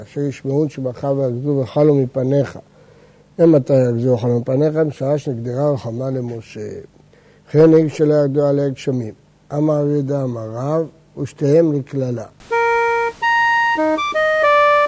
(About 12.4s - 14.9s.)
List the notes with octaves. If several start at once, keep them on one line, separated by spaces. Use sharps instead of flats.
A#4
A#5
D#4
D6
D#5
D5